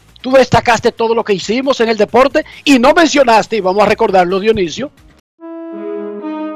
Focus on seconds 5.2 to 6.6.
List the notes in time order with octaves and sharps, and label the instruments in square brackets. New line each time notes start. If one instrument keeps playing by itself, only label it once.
[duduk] E4
[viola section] G#3
D#4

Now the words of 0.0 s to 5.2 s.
tú destacaste todo lo que hicimos en el deporte y no mencionaste, y vamos a recordarlo Dionisio,